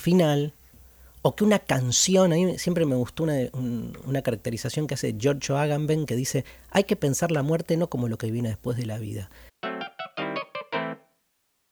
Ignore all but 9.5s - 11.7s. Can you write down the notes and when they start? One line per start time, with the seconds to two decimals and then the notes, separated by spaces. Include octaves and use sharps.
9.63 F#3 A3 C4 E5 F#5
9.81 F5 G5
9.99 E5 F#5
10.17 D#3 G3 C4 E4 D#5 F5
10.36 C#5 D#5
10.55 C5 D5
10.73 E3 A3 C4 E4 A#4 C5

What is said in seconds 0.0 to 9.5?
final, o que una canción, a mí siempre me gustó una, caracterización que hace Giorgio Agamben que dice, hay que pensar la muerte no como lo que viene después de la vida,